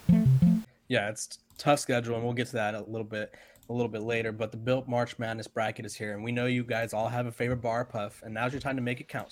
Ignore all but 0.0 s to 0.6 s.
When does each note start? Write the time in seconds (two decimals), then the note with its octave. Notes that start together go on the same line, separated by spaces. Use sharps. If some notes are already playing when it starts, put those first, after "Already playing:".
0.09 F3 A3
0.25 C3
0.42 F3 A3